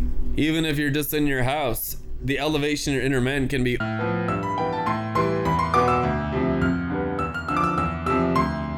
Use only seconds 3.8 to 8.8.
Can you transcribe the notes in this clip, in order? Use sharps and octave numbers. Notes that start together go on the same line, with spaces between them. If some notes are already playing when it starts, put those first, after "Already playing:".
Already playing: A2 F6
F3 B3
G2 E6
B5
E3 B3 G5
A5
A2 C6
E3 G3 C6
E2 B5
C6
B2 B3 D6
E6
D2
C3 F3
F2 F6
D3 G3 B3
E2 E6
F6
D3 F3 E6
D6
E6
E2 E6
C3 F3 E6
D2 C6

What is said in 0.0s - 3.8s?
Even if you're just in your house, the elevation of your inner man can be